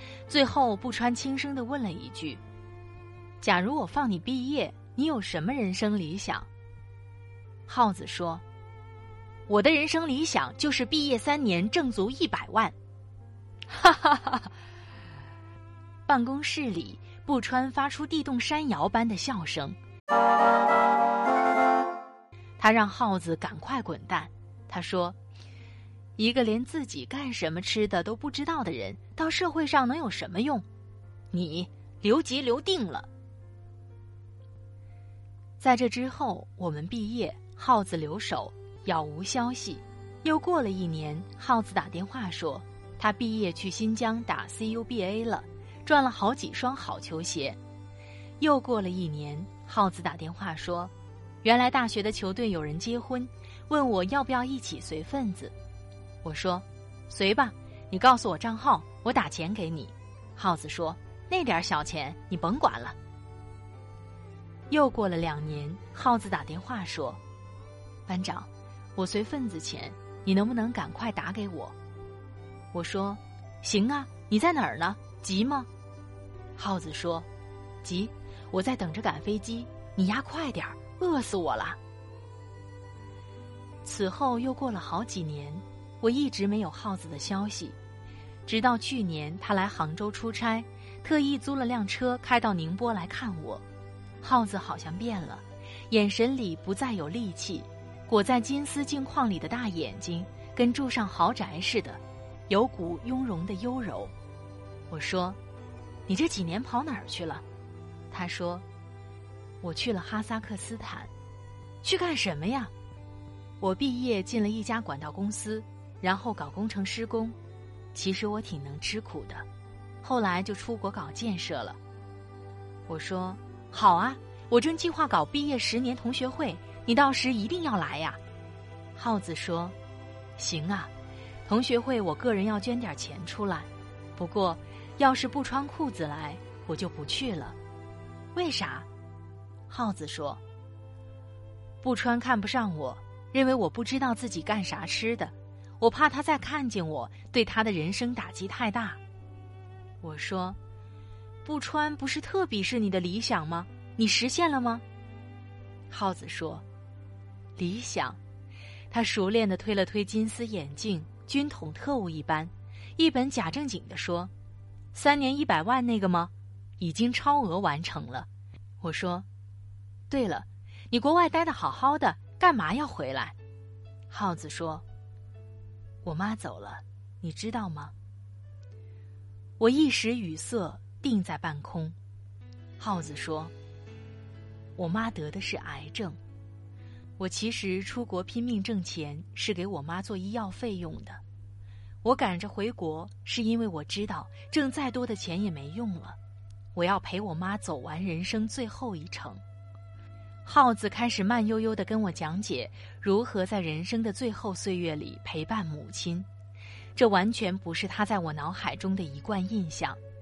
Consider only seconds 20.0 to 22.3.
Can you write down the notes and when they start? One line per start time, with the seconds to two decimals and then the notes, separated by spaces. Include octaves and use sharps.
20.08 G3 A#3 C#4 D5
20.28 D5
20.38 G3 A#3 C#4 D#5
20.53 D#5
20.67 G3 A#3 C#4 E5
20.96 G3 A#3 C#4
21.25 A3 C4 F4 F5
21.35 F#5
21.45 F5
21.54 A3 C4 F4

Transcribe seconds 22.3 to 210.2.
他让耗子赶快滚蛋。他说：“一个连自己干什么吃的都不知道的人，到社会上能有什么用？你留级留定了。”在这之后，我们毕业，耗子留守，杳无消息。又过了一年，耗子打电话说，他毕业去新疆打 CUBA 了，赚了好几双好球鞋。又过了一年，耗子打电话说。原来大学的球队有人结婚，问我要不要一起随份子。我说：“随吧，你告诉我账号，我打钱给你。”耗子说：“那点小钱你甭管了。”又过了两年，耗子打电话说：“班长，我随份子钱，你能不能赶快打给我？”我说：“行啊，你在哪儿呢？急吗？”耗子说：“急，我在等着赶飞机，你丫快点儿。”饿死我了。此后又过了好几年，我一直没有耗子的消息，直到去年他来杭州出差，特意租了辆车开到宁波来看我。耗子好像变了，眼神里不再有戾气，裹在金丝镜框里的大眼睛跟住上豪宅似的，有股雍容的优柔。我说：“你这几年跑哪儿去了？”他说。我去了哈萨克斯坦，去干什么呀？我毕业进了一家管道公司，然后搞工程施工。其实我挺能吃苦的，后来就出国搞建设了。我说好啊，我正计划搞毕业十年同学会，你到时一定要来呀。耗子说行啊，同学会我个人要捐点钱出来，不过要是不穿裤子来，我就不去了。为啥？耗子说：“不穿看不上我，认为我不知道自己干啥吃的，我怕他再看见我，对他的人生打击太大。”我说：“不穿不是特鄙视你的理想吗？你实现了吗？”耗子说：“理想。”他熟练的推了推金丝眼镜，军统特务一般，一本假正经的说：“三年一百万那个吗？已经超额完成了。”我说。对了，你国外待的好好的，干嘛要回来？耗子说：“我妈走了，你知道吗？”我一时语塞，定在半空。耗子说：“我妈得的是癌症，我其实出国拼命挣钱，是给我妈做医药费用的。我赶着回国，是因为我知道挣再多的钱也没用了，我要陪我妈走完人生最后一程。”耗子开始慢悠悠的跟我讲解如何在人生的最后岁月里陪伴母亲，这完全不是他在我脑海中的一贯印象。